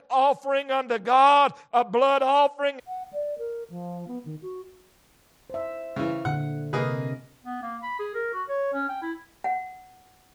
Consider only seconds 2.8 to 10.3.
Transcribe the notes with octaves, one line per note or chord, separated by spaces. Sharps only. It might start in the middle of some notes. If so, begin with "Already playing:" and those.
F#5
D5
A#4
F3
B3
D#3
F#4
C5 E5
C#3 E3
A#2 D3 F#5
C3 A#3 G#4 A#4 B4 D#5
B3
A#3
B5
G#4
A#4
F#4
C#5
C#4
G5
E4
F#5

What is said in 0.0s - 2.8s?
offering unto God, a blood offering,